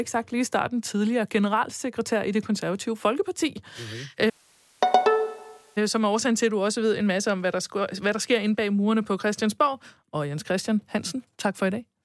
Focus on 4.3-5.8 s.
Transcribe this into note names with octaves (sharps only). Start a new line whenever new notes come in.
F#5
F#5
A4